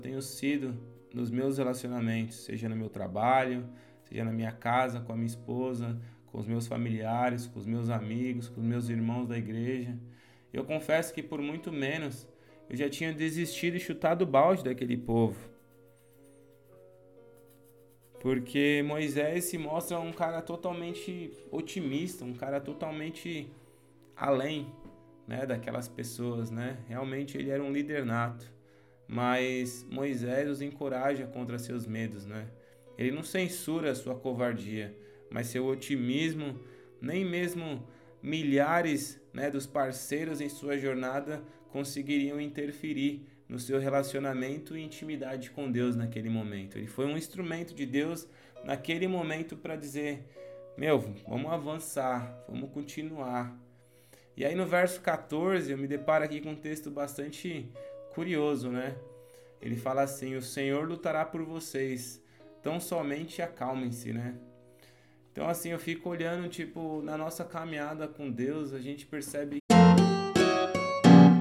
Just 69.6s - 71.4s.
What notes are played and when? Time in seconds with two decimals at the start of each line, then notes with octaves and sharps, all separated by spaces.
69.70 F2 A3 C4 A#4 F5
69.98 G4
70.35 E4 F#4 C#5 D#5
70.75 C#5
71.04 A#2 C#3 F3 G3 A#3 B3